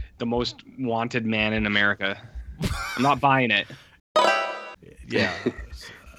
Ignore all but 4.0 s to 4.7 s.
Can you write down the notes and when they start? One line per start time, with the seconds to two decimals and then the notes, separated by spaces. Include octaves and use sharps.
4.16 D#5
4.19 B4
4.21 C#5
4.24 E5
4.27 G4